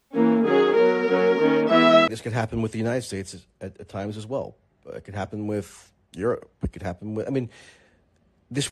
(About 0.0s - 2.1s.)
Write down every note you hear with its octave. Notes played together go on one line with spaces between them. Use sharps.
E3 A#3 C#4
D#3 F#3 C#4 G#4
F#3 B3 A#4
F#3 A#3 C#4
D#3 A#3 C#4
E3 G#3 B3 E5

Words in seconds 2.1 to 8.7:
this could happen with the United States at, at times as well. It could happen with Europe. It could happen with, I mean, this